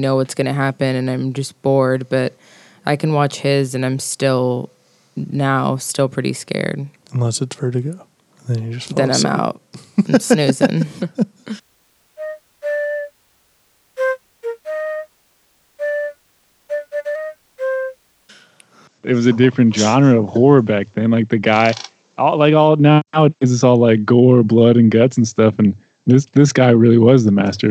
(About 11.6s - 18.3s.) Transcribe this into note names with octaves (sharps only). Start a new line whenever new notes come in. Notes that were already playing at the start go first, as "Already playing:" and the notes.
D#5
D5
C5
A#4
D#5
D5
D5
D5
D5
D#5
C5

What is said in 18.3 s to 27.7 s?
It was a different genre of horror back then. Like the guy, all like all nowadays it's all like gore, blood, and guts and stuff. And this this guy really was the master